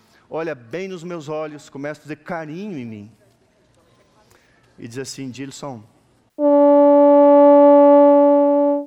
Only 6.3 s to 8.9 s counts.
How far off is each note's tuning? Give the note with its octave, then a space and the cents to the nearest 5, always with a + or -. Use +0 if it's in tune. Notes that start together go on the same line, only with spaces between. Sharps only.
D4 -40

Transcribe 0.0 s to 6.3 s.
olha bem nos meus olhos, começa a fazer carinho em mim. E diz assim: Dilson,